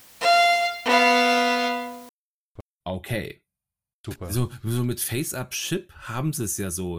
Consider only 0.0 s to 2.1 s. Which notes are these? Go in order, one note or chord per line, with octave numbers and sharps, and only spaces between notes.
F5
B3 F5